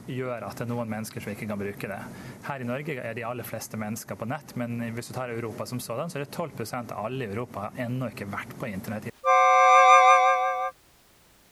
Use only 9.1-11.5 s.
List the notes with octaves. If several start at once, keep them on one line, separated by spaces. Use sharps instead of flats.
C5 F#5 D6